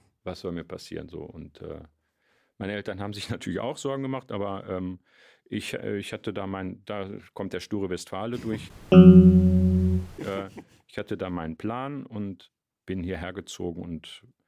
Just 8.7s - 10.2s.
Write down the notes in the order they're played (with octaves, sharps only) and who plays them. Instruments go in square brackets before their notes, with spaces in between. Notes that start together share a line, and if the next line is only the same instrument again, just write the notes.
[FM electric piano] F2 F#3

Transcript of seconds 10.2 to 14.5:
Äh, ich hatte da meinen Plan und bin hierher gezogen und